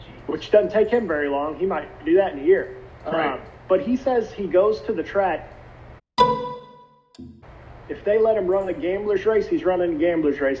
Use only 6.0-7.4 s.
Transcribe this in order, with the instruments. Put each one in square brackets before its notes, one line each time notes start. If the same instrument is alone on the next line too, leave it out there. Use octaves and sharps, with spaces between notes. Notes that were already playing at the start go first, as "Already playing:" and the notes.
[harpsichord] B4 B5